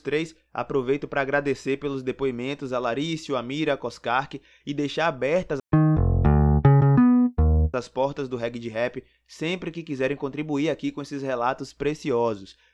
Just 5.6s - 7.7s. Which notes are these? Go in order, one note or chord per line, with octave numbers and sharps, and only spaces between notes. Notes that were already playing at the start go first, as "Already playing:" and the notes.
D#3
F1
D2
C#3
C#3
B3
D#2